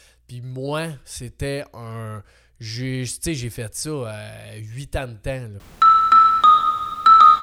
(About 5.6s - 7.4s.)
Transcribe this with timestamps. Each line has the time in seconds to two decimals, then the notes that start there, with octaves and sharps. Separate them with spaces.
5.82 E6
6.12 E6
6.44 D#6
7.06 E6
7.21 D#6